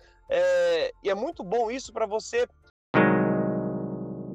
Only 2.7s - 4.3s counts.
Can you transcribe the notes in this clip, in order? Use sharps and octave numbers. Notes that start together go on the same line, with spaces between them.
C2 D#3 F#3 G#3 D#4